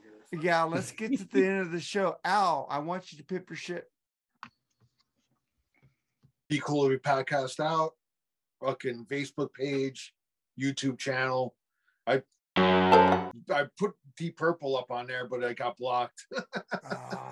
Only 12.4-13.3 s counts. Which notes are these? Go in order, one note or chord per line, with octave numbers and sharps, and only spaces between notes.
F#2 F#4
A4 C5 A5
G3 F#5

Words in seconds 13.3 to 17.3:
I put Deep Purple up on there, but I got blocked. Ah,